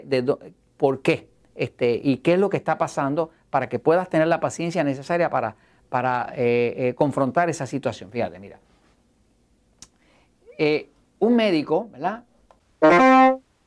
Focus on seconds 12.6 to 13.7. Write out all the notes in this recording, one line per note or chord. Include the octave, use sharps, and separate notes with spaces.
D#3
F3
C4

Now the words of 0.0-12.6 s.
de por qué este, y qué es lo que está pasando para que puedas tener la paciencia necesaria para, para eh, eh, confrontar esa situación. Fíjate, mira. un médico, ¿verdad?